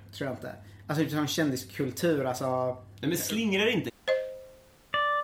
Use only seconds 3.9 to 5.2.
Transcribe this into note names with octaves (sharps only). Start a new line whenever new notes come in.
C5 D#5
D5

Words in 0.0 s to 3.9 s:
Tror jag inte. Alltså utifrån kändiskultur, alltså. Nej men slingra dig inte.